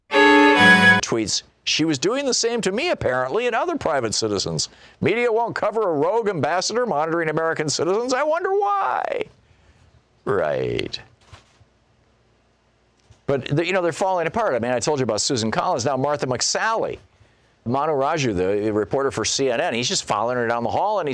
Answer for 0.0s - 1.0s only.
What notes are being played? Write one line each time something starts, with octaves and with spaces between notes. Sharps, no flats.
D4 G#4 A4 C#5
G#2 F#3 B4 F#5 G#6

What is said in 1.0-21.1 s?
tweets, she was doing the same to me, apparently, and other private citizens. Media won't cover a rogue ambassador monitoring American citizens. I wonder why. Right. But, you know, they're falling apart. I mean, I told you about Susan Collins. Now, Martha McSally, Manu Raju, the reporter for CNN, he's just following her down the hall and he